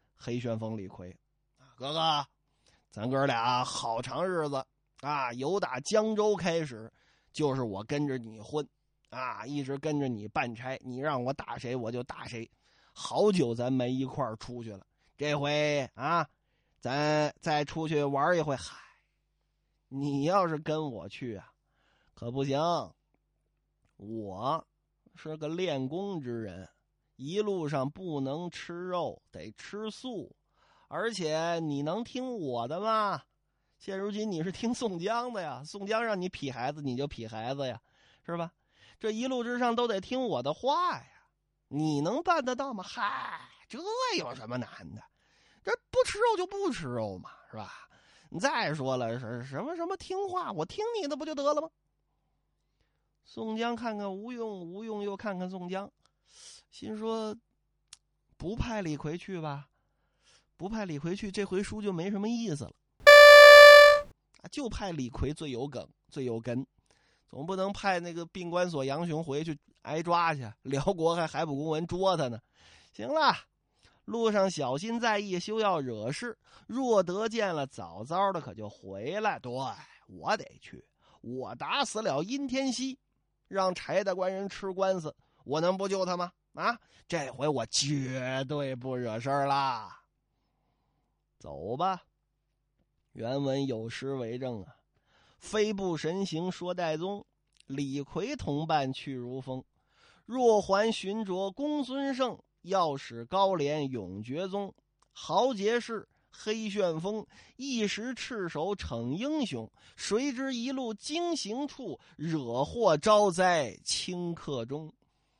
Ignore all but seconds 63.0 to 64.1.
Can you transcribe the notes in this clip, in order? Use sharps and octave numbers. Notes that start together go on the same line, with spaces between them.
D5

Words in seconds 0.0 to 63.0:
黑旋风李逵，哥哥，咱哥俩好长日子啊，由打江州开始，就是我跟着你混啊，一直跟着你办差，你让我打谁我就打谁。好久咱没一块出去了，这回啊，咱再出去玩一回，嗨。你要是跟我去啊，可不行。我是个练功之人，一路上不能吃肉，得吃素。而且你能听我的吗？现如今你是听宋江的呀，宋江让你劈孩子，你就劈孩子呀，是吧？这一路之上都得听我的话呀。你能办得到吗？嗨，这有什么难的？这不吃肉就不吃肉嘛，是吧？再说了，什什么什么听话，我听你的不就得了吗？宋江看看吴用，吴用又看看宋江，心说：不派李逵去吧，不派李逵去，这回书就没什么意思了。